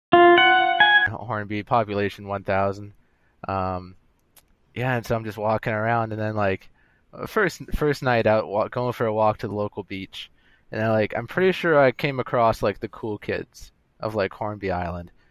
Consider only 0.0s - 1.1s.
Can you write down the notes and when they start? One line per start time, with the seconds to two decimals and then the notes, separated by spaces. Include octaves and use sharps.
0.13 F4
0.38 F#5
0.80 G#5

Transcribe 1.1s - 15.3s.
Hornby population 1,000. Um, yeah, and so I'm just walking around, and then like first first night out, walk, going for a walk to the local beach, and I like I'm pretty sure I came across like the cool kids of like Hornby Island.